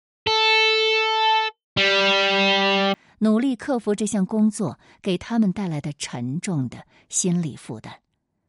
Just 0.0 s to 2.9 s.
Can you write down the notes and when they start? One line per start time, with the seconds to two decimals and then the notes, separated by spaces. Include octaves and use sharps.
0.27 A4
1.77 G3